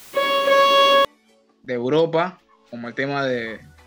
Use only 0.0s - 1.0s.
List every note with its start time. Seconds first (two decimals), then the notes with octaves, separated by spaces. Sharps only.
0.15 C#5
0.49 C#5